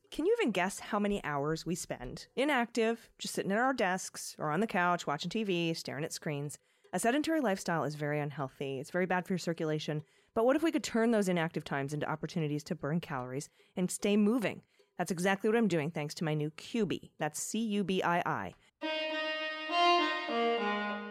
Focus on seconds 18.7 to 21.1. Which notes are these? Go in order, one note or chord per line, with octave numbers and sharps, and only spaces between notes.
D#4
D#4
F4
D#4
A#3
G#3